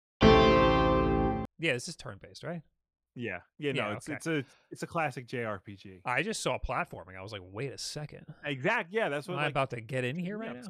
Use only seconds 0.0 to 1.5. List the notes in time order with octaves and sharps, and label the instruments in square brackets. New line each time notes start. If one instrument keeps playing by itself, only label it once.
[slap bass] A1 D2 C3 [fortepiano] A3 [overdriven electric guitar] G4 [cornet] C5